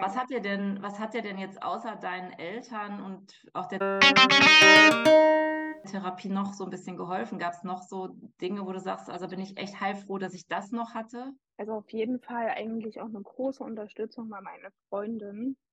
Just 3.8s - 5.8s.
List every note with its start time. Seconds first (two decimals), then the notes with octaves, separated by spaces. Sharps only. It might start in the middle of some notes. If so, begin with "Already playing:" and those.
Already playing: G3
4.03 C#4
4.18 C4
4.32 C#4
4.42 C#4
4.47 D#4
4.62 G3
4.76 G#3
4.91 A#3
5.05 D#4